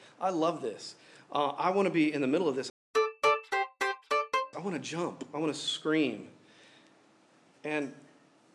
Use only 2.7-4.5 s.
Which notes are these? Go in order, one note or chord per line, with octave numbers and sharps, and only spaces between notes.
A4 D5
A4 D5
G4 C5
G4 C5
A4 D5
C5